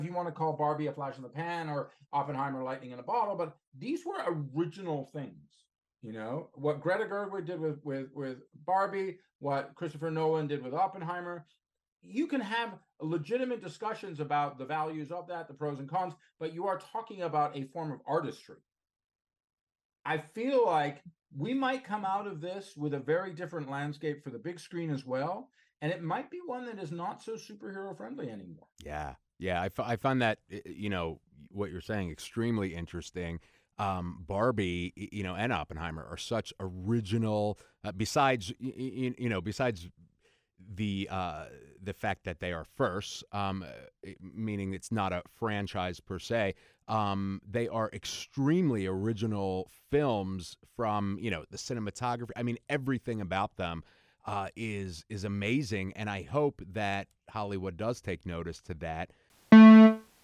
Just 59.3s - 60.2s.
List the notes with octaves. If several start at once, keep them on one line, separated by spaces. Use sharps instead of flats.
A3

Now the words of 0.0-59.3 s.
if you want to call Barbie a flash in the pan or Oppenheimer lightning in a bottle, but these were original things. You know, what Greta Gerwig did with with with Barbie, what Christopher Nolan did with Oppenheimer. You can have legitimate discussions about the values of that, the pros and cons, but you are talking about a form of artistry. I feel like we might come out of this with a very different landscape for the big screen as well. And it might be one that is not so superhero friendly anymore. Yeah. Yeah. I, f- I find that, you know, what you're saying extremely interesting. Um, Barbie, you know, and Oppenheimer are such original, uh, besides, y- y- you know, besides the uh, the fact that they are first, um, meaning it's not a franchise per se. Um, they are extremely original films from you know the cinematography. I mean, everything about them uh, is is amazing, and I hope that Hollywood does take notice to that.